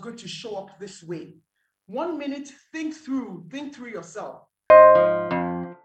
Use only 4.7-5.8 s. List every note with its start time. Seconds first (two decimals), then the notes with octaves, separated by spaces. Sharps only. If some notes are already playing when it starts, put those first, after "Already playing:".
Already playing: G#2 C5 D#5
4.95 F3
5.31 F2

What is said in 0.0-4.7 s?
going to show up this way. One minute, think through, think through yourself.